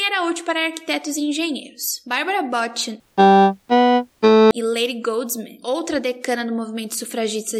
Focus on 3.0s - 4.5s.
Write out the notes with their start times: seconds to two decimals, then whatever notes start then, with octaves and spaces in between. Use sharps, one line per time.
3.18 G3
3.70 B3
4.24 A3